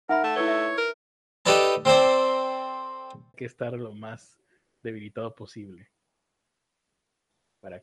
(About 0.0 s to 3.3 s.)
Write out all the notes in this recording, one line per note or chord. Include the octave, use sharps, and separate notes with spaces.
D#4 A#4 E5 F#5 B5
A3 A5
E4 B4 C#5 E6 G7
E5
A#4
D#4 G4 A4 B4 D5 A5
C4 A4 C5 D5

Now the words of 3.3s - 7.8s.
que estar lo más debilitado posible. Para